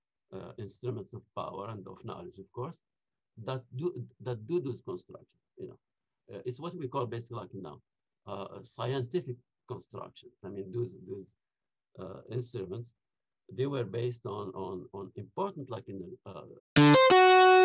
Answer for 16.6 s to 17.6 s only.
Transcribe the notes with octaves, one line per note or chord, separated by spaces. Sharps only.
D3
C5
F#4